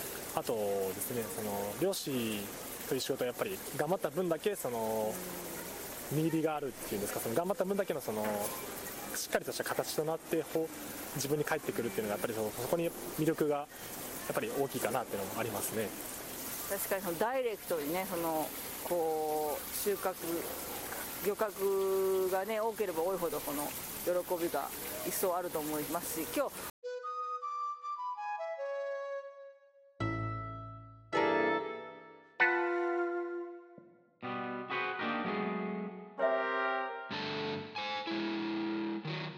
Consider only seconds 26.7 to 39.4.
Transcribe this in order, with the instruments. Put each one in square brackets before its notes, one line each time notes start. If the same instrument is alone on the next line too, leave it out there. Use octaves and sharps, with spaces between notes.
[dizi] B4
D#6
D6
D6
B5
G#5
E5
C#5
[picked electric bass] A1 [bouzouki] E5
[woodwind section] G2 E3 A4 [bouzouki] A#3 G#4 E5
[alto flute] F4 [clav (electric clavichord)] B4 F#5 A5
[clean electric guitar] B2 G3 B3
F#4 G#4 B4 C5 F#5
A#3 D4 D#4 G4 A#4
F#3 G#3 A3 B3 G#4
[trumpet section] C4 G4 A#4 [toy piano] C#5 E5
[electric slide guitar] G2 D3 A3 A4
C5 G#5
G#3 E4
D#3 F#3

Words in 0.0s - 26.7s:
あとですねその漁師という仕事はやっぱり頑張った分だけその身入りがあるっていうんですかその頑張った分だけのそのしっかりとした形となって自分に返ってくるっていうのがやっぱりそこに魅力がやっぱり大きいかなっていうのもありますね。確かにそのダイレクトにねそのこう収穫漁獲がね多ければ多いほどこの喜びが一層あると思いますし今日